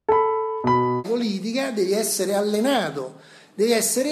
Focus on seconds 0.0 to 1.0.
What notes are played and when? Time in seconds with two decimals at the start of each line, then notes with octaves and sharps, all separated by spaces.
0.09 A4 B5
0.64 B2 B5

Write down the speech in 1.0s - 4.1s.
politica, devi essere allenato, devi essere